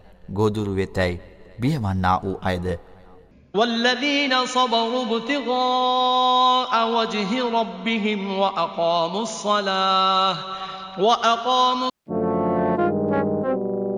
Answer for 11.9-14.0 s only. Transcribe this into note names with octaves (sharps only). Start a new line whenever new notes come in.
F#2 D3 F3 A3
G2 D#3 G#3 F4
C#4
B1 B2 G3 C4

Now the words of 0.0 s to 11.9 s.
ගොදුරු වෙතැයි බියවන්නා වූ අයද والذين صبروا ابتغاء وجه ربهم وأقاموا الصلاة وأقاموا